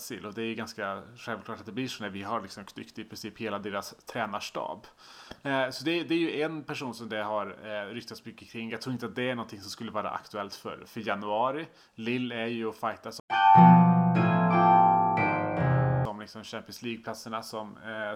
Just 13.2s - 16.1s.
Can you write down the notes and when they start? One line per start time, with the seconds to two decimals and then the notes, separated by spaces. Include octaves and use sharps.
13.30 G5 A5 D6 F#6 G6 D#7
13.54 B2 F3 F#3 B3
14.15 A1 A3 E4 F4 G#6 D#7
14.50 F4 G5 A5 D6
15.17 G#1 C5 B6 D7
15.57 E2 C3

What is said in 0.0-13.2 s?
till. Och det är ganska självklart att det blir så när vi har liksom knyckt i princip hela deras tränarstab. Eh, så det, det, är ju en person som det har eh, ryktats mycket kring. Jag tror inte att det är någonting som skulle vara aktuellt för, för januari. Lille är ju att fightas